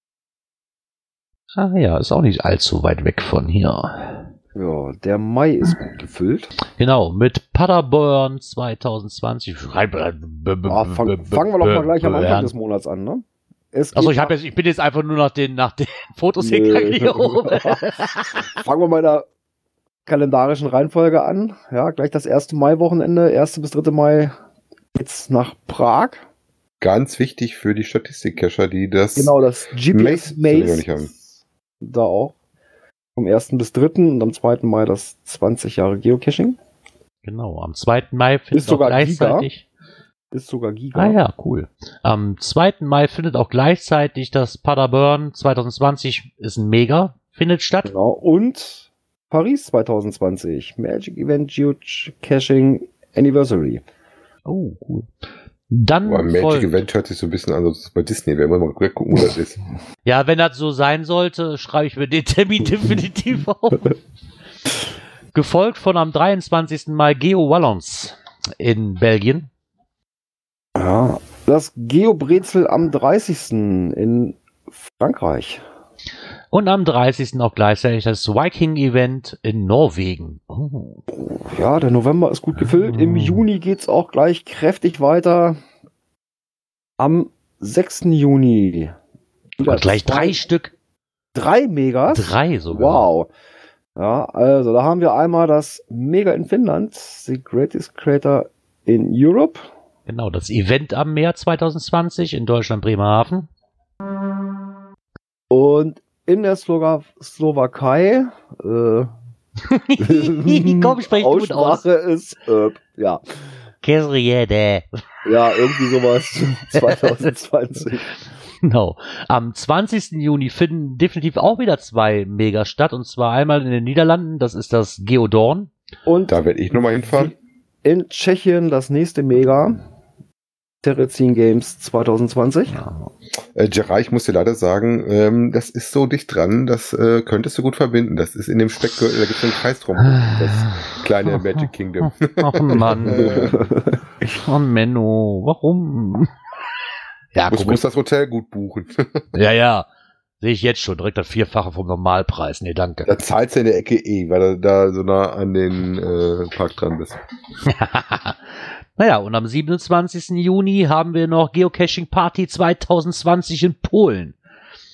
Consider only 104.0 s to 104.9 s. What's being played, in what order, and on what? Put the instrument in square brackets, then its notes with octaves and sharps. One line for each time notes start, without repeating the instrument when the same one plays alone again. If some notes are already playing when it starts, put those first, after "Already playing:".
Already playing: [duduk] G3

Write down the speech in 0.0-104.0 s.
Ah ja, ist auch nicht allzu weit weg von hier. Ja, der Mai ist gut gefüllt. Genau, mit Paderborn 2020. Schreib, äh, Ah, fangen wir doch mal gleich am Anfang des Monats an, ne? Geht ich, jetzt, ich bin jetzt einfach nur nach den, nach den Fotos hingegangen hier oben. Fangen wir mal in der kalendarischen Reihenfolge an. Ja, gleich das erste Mai-Wochenende, 1. bis 3. Mai geht's nach Prag. Ganz wichtig für die Statistik-Cacher, die das. Genau, das GPS Maze Maze. Da auch. Vom 1. bis 3. und am 2. Mai das 20 Jahre Geocaching. Genau, am 2. Mai findet Ist auch sogar gleichzeitig. Ist sogar Giga. Ah ja, cool. Am 2. Mai findet auch gleichzeitig das Paderborn 2020 ist ein Mega, findet statt. Genau. Und Paris 2020. Magic Event Geocaching Anniversary. Oh, cool. Dann Aber Magic folgt- Event hört sich so ein bisschen an, als es bei Disney wäre. Mal mal gucken, wo das ist. Ja, wenn das so sein sollte, schreibe ich mir den Termin definitiv auf. Gefolgt von am 23. Mai Geo Wallons in Belgien. Ja. Das Geobrezel am 30. in Frankreich. Und am 30. auch gleichzeitig das Viking-Event in Norwegen. Oh. Ja, der November ist gut gefüllt. Im Mm. Juni geht's auch gleich kräftig weiter. Am 6. Juni. Und gleich drei Stück. Drei Megas. Drei sogar. Wow. Ja, also da haben wir einmal das Mega in Finnland, The Greatest Creator in Europe. Genau, das Event am Meer 2020 in Deutschland Bremerhaven.